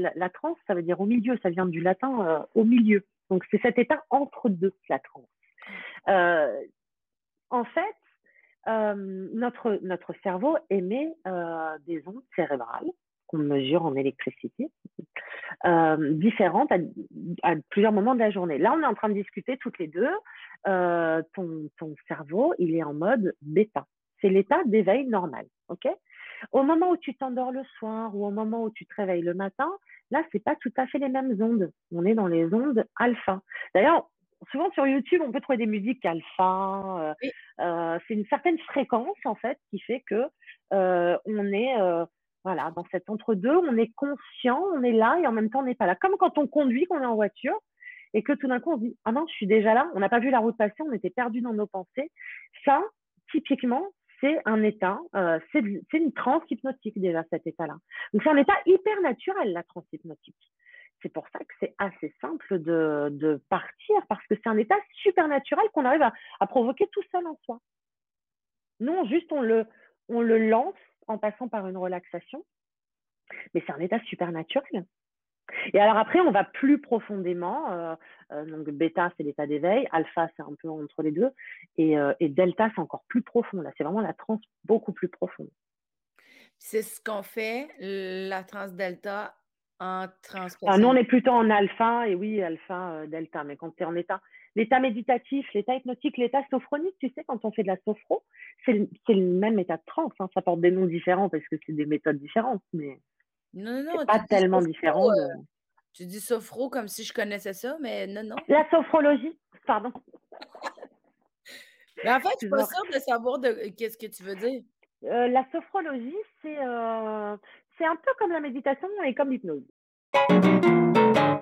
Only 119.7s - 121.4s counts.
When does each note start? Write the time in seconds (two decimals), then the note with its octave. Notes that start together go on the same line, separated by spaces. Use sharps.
120.14 C#5 G#5 B5
120.29 F#3 G#3 A#3 D4 G#4
120.42 B2 F#3 G3 D#4 G4
120.63 E3 A#3 F4
120.95 C2 A3 A4 B4 A#5
121.14 G#2 D3 C#5 D#5 F5 G#5